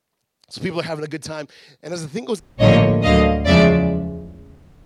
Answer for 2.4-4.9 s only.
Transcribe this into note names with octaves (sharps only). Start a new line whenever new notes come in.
A1 G2 D3 F3 A#3 C#5 D#5
D2 D3 F#3 D#5 F5
E2 C#3 F3 G#3 D5 E5